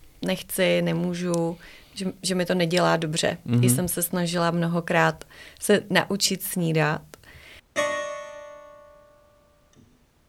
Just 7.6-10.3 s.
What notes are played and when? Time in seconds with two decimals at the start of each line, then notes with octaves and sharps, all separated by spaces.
7.76 D4 D#5 C#6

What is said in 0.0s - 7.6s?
nechci, nemůžu, že, že mi to nedělá dobře. Mm-hmm. jsem se snažila mnohokrát se naučit snídat